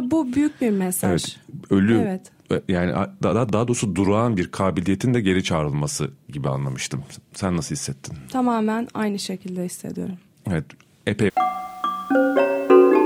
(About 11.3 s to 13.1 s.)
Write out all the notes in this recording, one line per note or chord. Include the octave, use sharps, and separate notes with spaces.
F#5 D6
D6
C#4 C5
G4 C#5 F5 A#5
C#4 F#4 A4 B4 C6
D#4 G4 A5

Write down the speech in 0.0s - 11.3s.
bu büyük bir mesaj. Evet, ölü evet. E, yani daha, daha doğrusu durağan bir kabiliyetin de geri çağrılması gibi anlamıştım. Sen nasıl hissettin? Tamamen aynı şekilde hissediyorum. Evet epey